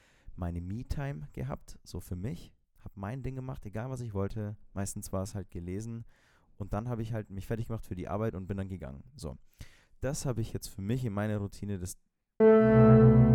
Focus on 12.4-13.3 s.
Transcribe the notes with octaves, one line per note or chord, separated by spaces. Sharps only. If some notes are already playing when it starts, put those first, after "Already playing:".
Already playing: A3
C2 B2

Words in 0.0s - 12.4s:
meine Me-Time gehabt, so für mich, habe mein Ding gemacht, egal was ich wollte. Meistens war es halt gelesen und dann habe ich halt mich fertig gemacht für die Arbeit und bin dann gegangen. So, das habe ich jetzt für mich in meiner Routine des,